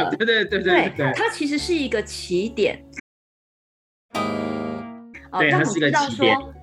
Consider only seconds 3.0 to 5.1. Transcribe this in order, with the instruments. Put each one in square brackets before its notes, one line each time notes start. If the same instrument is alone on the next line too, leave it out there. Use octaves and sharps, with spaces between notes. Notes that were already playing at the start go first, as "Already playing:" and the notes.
[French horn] D#2 [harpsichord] G#2 D#4 [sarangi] A#3 [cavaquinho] E4 G5 D#6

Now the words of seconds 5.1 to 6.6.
哦，让你知道说。